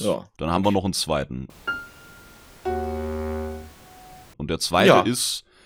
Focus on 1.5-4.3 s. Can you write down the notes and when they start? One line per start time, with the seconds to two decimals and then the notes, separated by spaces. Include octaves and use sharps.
1.67 F6
2.65 D#2 F#4